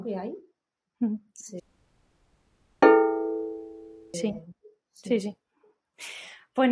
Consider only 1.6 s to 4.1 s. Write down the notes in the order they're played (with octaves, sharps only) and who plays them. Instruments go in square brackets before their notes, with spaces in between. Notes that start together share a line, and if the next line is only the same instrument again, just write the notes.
[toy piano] E4 G#4 A4 B4 E5 G5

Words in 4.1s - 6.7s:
sí, sí. sí. Pues